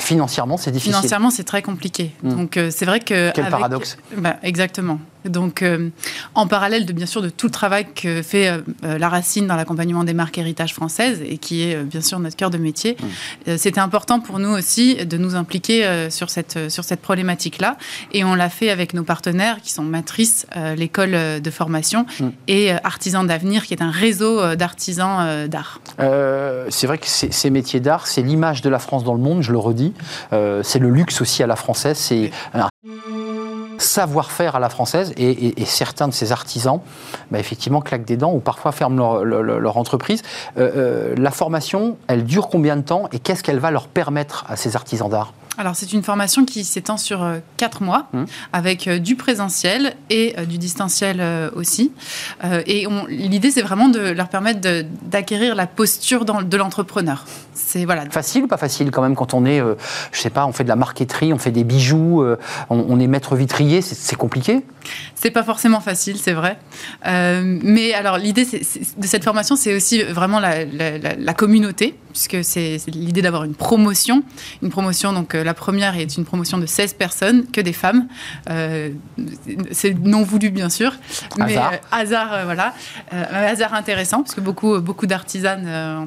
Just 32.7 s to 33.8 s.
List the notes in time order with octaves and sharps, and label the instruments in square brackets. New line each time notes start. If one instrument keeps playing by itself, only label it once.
[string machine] A3 D6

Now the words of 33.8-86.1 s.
savoir-faire à la française, et, et certains de ces artisans, bah, effectivement, claquent des dents ou parfois ferment leur, entreprise. Euh, euh, la formation, elle dure combien de temps et qu'est-ce qu'elle va leur permettre à ces artisans d'art? Alors c'est une formation qui s'étend sur 4 mois, mmh. avec du présentiel et du distanciel aussi. et l'idée, c'est vraiment de leur permettre d'acquérir la posture de l'entrepreneur. C'est voilà. Facile ou pas facile quand même quand on est, je sais pas, on fait de la marqueterie, on fait des bijoux, on, on est maître vitrier, c'est compliqué? C'est pas forcément facile, c'est vrai. Euh, mais alors, l'idée de cette formation, c'est aussi vraiment la, communauté, puisque c'est l'idée d'avoir une promotion. Une promotion, donc euh, la première est une promotion de 16 personnes, que des femmes. Euh, c'est non voulu, bien sûr. Mais hasard, voilà. un hasard intéressant, parce que beaucoup, beaucoup d'artisanes, en